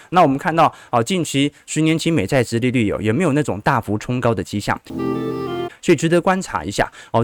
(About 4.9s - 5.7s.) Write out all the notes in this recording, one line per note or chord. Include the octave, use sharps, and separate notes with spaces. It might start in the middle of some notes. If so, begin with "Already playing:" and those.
Already playing: F1 F2 E3 A3
G4
A4
G4
F4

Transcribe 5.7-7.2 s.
所以值得观察一下哦。